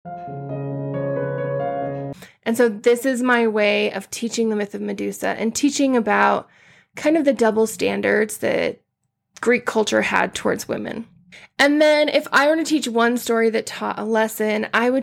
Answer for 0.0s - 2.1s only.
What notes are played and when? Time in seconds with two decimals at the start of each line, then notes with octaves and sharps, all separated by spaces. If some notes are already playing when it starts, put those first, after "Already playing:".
0.05 F3 F5
0.27 C#3
0.49 C#3 D#5
0.71 C#3
0.93 F3 C#5
1.16 C#3 B4
1.38 C#3 C#5
1.60 C#3 F5
1.82 C#3 D#5